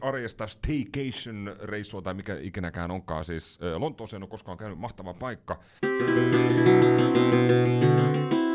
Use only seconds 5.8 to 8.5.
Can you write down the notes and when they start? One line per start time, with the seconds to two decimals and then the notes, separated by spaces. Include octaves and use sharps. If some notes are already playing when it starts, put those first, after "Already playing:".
5.83 C4 G4
6.00 B2
6.08 E4
6.16 B2
6.32 B2 D4
6.49 B2
6.57 E4
6.66 F#3
6.82 F#3
6.98 C4
7.15 B2
7.32 B2
7.49 B2
7.65 B2
7.81 D3 F#4
7.97 C4
8.14 C4
8.31 C4 E4